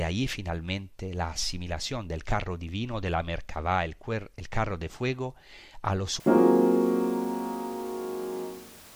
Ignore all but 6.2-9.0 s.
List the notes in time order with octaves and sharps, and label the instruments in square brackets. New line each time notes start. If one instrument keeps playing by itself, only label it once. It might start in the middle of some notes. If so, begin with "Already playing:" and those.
[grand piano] F#3 G#3 A#3 C4 D#4 F4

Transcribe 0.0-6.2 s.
ahí finalmente la asimilación del carro divino de la Merkabah, el, el carro de fuego, a los